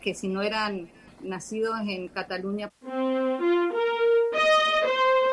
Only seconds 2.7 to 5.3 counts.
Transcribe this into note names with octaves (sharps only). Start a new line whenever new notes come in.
C4
F4
A#4
D#5
C5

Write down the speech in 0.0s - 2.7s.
que si no eran nacidos en Cataluña,